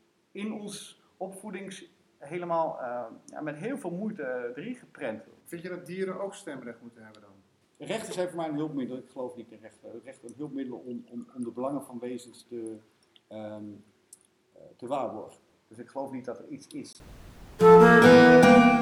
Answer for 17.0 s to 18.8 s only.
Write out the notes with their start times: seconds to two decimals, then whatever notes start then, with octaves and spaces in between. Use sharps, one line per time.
17.61 F3 A4
17.79 A#3
18.02 E3 B3 A#4 B4
18.43 A#3 G5